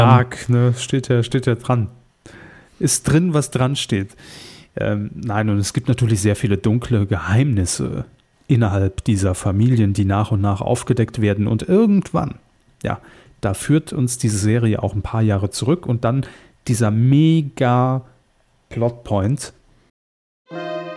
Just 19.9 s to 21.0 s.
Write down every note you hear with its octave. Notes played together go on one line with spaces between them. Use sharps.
E3 D#4 F4 C5 D#5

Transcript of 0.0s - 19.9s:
dark, ne? steht ja, steht ja dran. Ist drin, was dran steht. Ähm, nein, und es gibt natürlich sehr viele dunkle Geheimnisse innerhalb dieser Familien, die nach und nach aufgedeckt werden und irgendwann, ja, da führt uns diese Serie auch ein paar Jahre zurück und dann dieser mega Plotpoint,